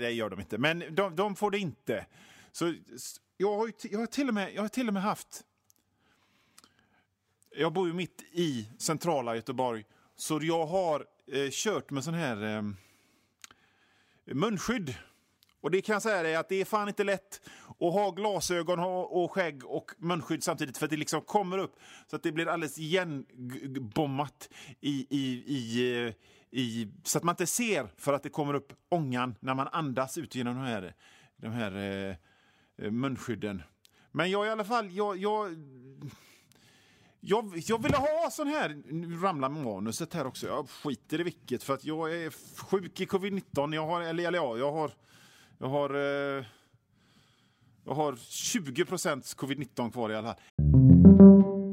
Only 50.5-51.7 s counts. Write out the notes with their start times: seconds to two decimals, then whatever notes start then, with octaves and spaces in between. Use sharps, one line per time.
50.59 D2
50.74 C3
50.90 F2
51.05 G3
51.20 G3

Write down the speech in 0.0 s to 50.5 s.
Det gör de inte, men de, de, får det inte. Så jag har, jag, har till och med, jag har till och med haft... Jag bor ju mitt i centrala Göteborg, så jag har eh, kört med sån här eh, munskydd och det kan jag säga dig att det är fan inte lätt att ha glasögon och skägg och munskydd samtidigt för att det liksom kommer upp. Så att det blir alldeles igenbommat i, i, i, eh, i, så att man inte ser för att det kommer upp ångan när man andas ut genom de här, de här eh, eh munskydden. Men jag i alla fall, jag, jag jag, jag ville ha sån här, nu ramlar manuset här också, jag skiter i vilket för att jag är sjuk i covid-19, jag har, eller, eller ja, jag har, jag har, eh, jag har 20 covid-19 kvar i alla fall.